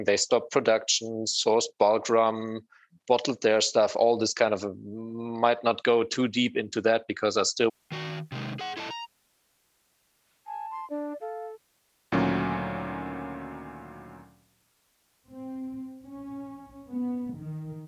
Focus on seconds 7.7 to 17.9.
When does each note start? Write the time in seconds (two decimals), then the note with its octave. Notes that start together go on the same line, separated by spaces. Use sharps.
7.92 D#3 F#4
8.32 C3 D#3 G#3
8.59 G#4 F#5
8.77 E4 A4 D#5 A5
8.91 A#5
10.46 G#5 A5
10.71 C6
10.90 D4 D5
11.21 A4 F5
12.12 D2 A#2 D#3 F#3 C#4
15.28 C4
16.04 C#4
16.88 B3
17.37 D#3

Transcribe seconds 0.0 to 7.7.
They stopped production, sourced bulk rum, bottled their stuff. All this kind of a, might not go too deep into that because I still